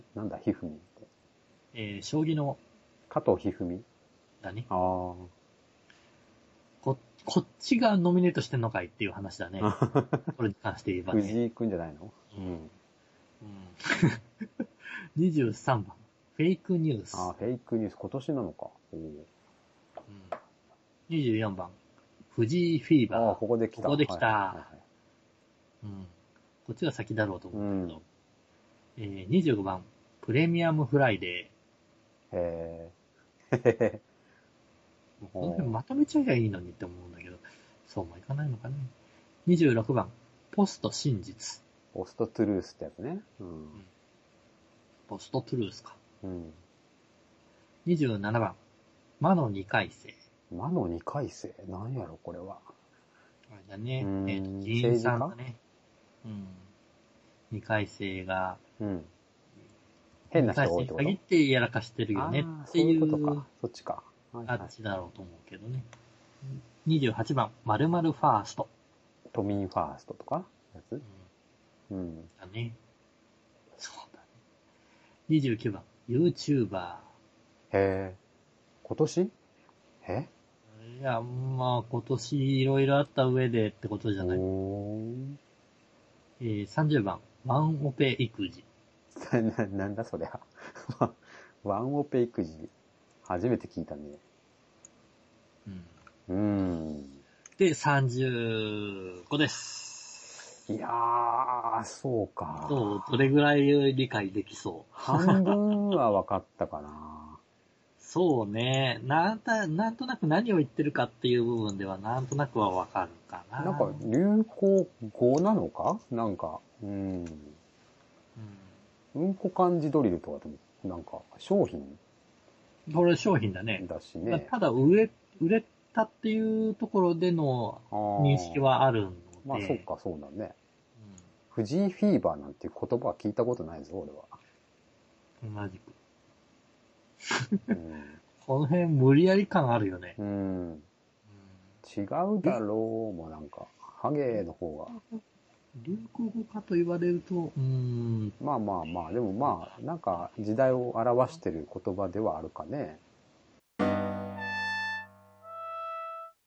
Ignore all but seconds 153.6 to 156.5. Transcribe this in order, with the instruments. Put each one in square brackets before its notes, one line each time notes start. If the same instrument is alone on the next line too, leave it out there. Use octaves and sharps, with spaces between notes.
[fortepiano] G2 B3 D#4
[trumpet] A5
E5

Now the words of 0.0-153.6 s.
なんだひふみって？えー、将棋の、加藤ひふみ？だね。あこ、こっちがノミネートしてんのかいっていう話だね。あ。これに関して言えばね。藤井くんじゃないの？うん。うん、23番、フェイクニュース。ああ、フェイクニュース今年なのか。うん、24番、藤井フィーバー。ああ、ここで来た。ここで来たはいはいはいうん。こっちが先だろうと思うんだけど。うん えー、25番、プレミアムフライデへえ。へへへ。この辺まとめちゃえばいいのにって思うんだけど、そうもいかないのかね。26番、ポスト真実。ポストトゥルースってやつね。うん。ポストトゥルースか。うん。27番、魔の二回生。魔の二回生？なんやろ、これは。あれだね。うーんえっ、と、議員さんがね。うん。二回生が、うん。変な人が多いってこと？二回生に限ってやらかしてるよねっていうそういうことか。そっちか。はいはいあっちだろうと思うけどね。28番、〇〇ファースト。都民ファーストとか？やつ？うん。だね。そうだね。29番、YouTuber。へえ。今年？えいや、まあ、今年いろいろあった上でってことじゃない。おー えー、30番、ワンオペ育児。な、なんだそりゃ。ワンオペ育児。初めて聞いたね。うん。うーん。で、35です。いやー、そうか。どう？どれぐらい理解できそう？半分は分かったかな。そうね。なんた、なんとなく何を言ってるかっていう部分ではなんとなくはわかるかな。なんか、流行語なのか？なんか、うん。うん。うんこ漢字ドリルとかでも、なんか、商品これ商品だね。だしね。ただ、売れ、売れたっていうところでの認識はあるので。まあ、そっか、そうだね。う藤井フィーバーなんていう言葉は聞いたことないぞ、俺は。ん。同じく。うん。この辺無理やり感あるよね。うん。違うだろうもなんか、ハゲの方が。流行語かと言われると、うーん、まあまあまあ、でもまあ、なんか時代を表してる言葉ではあるかね。